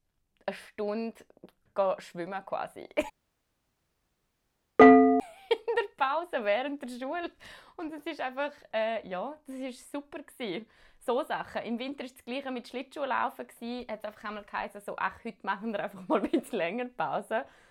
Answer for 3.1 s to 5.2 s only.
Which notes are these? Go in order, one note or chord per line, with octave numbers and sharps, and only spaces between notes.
C4 A4 F5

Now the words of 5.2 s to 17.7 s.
in der Pause während der Schule und es ist einfach äh, ja das ist super gewesen. so Sachen im Winter ist das gleiche mit Schlittschuhlaufen gewesen. hat einfach einmal geheißen, so ach heute machen wir einfach mal ein bisschen länger Pause